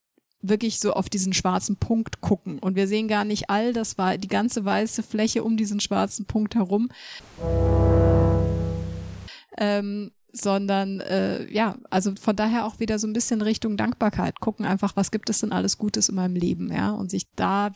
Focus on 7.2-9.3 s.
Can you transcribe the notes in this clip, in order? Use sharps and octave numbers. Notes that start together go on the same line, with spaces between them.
C#2 G2 E3